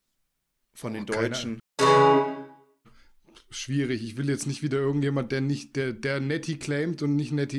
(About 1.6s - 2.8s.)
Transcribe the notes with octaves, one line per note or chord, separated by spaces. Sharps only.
C#3 E3 G#3 C#4